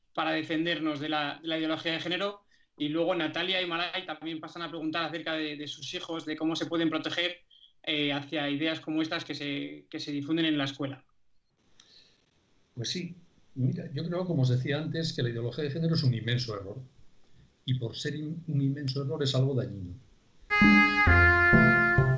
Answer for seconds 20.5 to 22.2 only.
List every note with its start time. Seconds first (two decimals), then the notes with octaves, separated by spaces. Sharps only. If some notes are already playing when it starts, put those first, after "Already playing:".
Already playing: G#4
20.61 G#3 D4
21.07 F2 F4
21.53 C3 E3 A3
21.98 C3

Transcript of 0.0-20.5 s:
para defendernos de la ideología de género? Y luego Natalia y Malay también pasan a preguntar acerca de, sus hijos, de cómo se pueden proteger eh, hacia ideas como estas que se, que se difunden en la escuela. Pues sí, mira, yo creo, como os decía antes, que la ideología de género es un inmenso error. Y por ser un inmenso error es algo dañino.